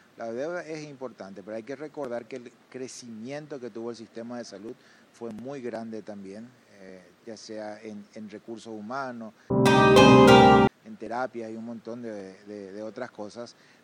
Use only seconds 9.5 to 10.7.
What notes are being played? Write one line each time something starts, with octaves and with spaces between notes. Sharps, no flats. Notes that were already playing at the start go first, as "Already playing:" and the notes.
Already playing: D2 C3 G3 C4
D#4 G4
D2 C3 G3 C4 G#4 C5
G4 A#4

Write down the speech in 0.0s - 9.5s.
La deuda es importante, pero hay que recordar que el crecimiento que tuvo el sistema de salud fue muy grande también, eh, ya sea en, recursos humanos,